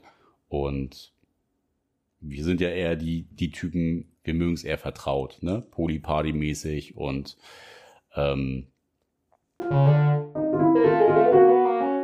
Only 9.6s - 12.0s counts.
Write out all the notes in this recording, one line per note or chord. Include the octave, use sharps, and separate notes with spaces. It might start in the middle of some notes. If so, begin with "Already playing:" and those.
Already playing: F4
C#3
D3
D#4
F4
E4
A#3
A3 F4
G#3
F4
A3
B3
A#3 F#4
B3
A#3
C#4